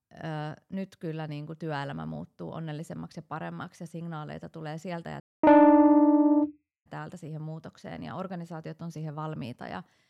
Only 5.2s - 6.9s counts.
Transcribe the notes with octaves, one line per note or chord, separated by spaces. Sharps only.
D4 D#4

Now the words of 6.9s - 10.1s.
täältä siihen muutokseen ja organisaatiot on siihen valmiita ja